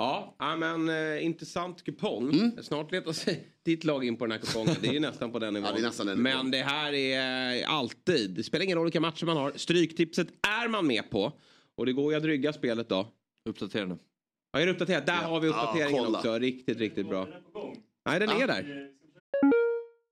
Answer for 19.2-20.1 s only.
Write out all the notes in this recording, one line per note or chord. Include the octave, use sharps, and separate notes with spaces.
C#5
C#4
A#4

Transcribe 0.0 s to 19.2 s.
Ja, ja men eh, intressant kupong. Snart letar sig ditt lag in på den här kupongen. Det är ju nästan på den nivån. det är nästan den men det här är eh, alltid, det spelar ingen roll vilka matcher man har. Stryktipset är man med på. Och det går ju att rygga spelet då. Uppdatera nu. Ja, är det uppdaterat? Där har vi Ja, uppdateringen kolla. också. Riktigt, riktigt bra. Nej, den är där.